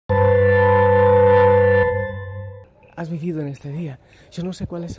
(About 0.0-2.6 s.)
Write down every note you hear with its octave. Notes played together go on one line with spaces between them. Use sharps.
G2 B4 C5 A5